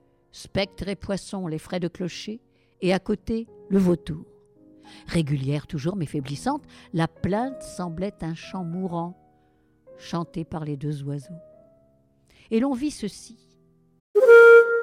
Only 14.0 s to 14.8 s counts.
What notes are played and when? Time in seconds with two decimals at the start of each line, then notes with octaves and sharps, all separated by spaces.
14.15 G#4
14.21 C5
14.27 A#4